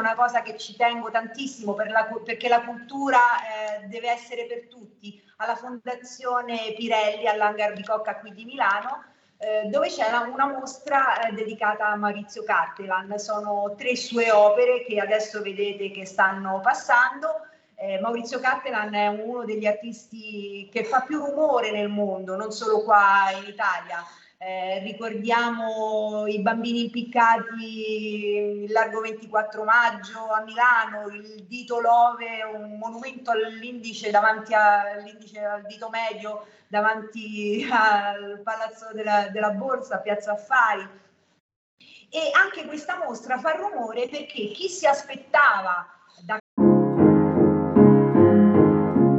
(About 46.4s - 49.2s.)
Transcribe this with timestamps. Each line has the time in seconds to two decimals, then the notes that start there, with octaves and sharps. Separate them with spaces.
46.58 C#2 C#3 F3 G#3 D#4
46.97 F2 D#3 G#3
47.36 F2 D#3 G#3
47.75 C#2 C#3 G#3 D#4
48.15 G#2 F3 G#3
48.54 F2 D#3 G#3
48.95 C#3 G#3 F4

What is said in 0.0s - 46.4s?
è una cosa che ci tengo tantissimo per la, perché la cultura eh, deve essere per tutti. Alla Fondazione Pirelli, all'Hangar Bicocca qui di Milano, eh, dove c'è una mostra eh, dedicata a Maurizio Cartelan. Sono tre sue opere che adesso vedete che stanno passando. Eh, Maurizio Cartelan è uno degli artisti che fa più rumore nel mondo, non solo qua in Italia. Eh, ricordiamo i bambini impiccati il largo 24 maggio a Milano, il dito Love, un monumento all'indice davanti all'indice al dito medio davanti al Palazzo della, della Borsa, Piazza Affari. E anche questa mostra fa rumore perché chi si aspettava da